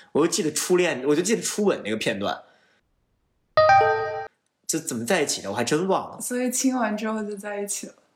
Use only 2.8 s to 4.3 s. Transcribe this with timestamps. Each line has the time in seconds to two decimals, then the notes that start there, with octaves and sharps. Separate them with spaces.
3.57 D#5
3.69 G5
3.81 A4